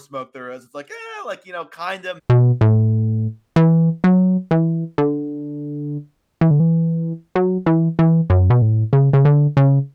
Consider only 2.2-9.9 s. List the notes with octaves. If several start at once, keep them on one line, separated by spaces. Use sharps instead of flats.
B2
A2
E3
F#3
E3
D3
E3
D3
E3
F#3
E3
E3
F#2
B2
A2
C#3
C#3
D3
C#3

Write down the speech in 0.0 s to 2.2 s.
smoke there is it's like yeah like you know kind of